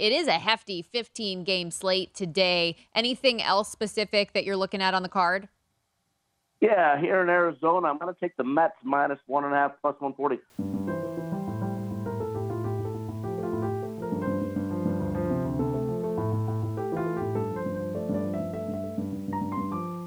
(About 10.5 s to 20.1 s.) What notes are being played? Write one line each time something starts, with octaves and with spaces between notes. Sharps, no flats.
G2
G2
E3 C5
E3
E3
G3
A2
G3
G3
A2
A2 A#4
A2 A4
A2 G4
A2 F4
A2 G4
A2
A4
A2
A2
F3 G4
A3 F4
A2
G4
A2
A3
F3 A#4
G2
C5
G2
G2
G2
F3
G2
D2
F3
C3
D2
C3 A4
A3
F3
A3
A2
A2
A2
A2
A3 G4
E3 F4
A3
A2 G4
G2 A4
F3
C5
G2
C5
F3
A3 D5
G2
D5
F3
E5
G2
A3 E5
G2
E5
A3
G2
G2
G2
A#5
G2
C6
G2
F3 D6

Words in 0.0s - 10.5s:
It is a hefty 15 game slate today. Anything else specific that you're looking at on the card? Yeah, here in Arizona, I'm going to take the Mets minus one and a half, plus 140.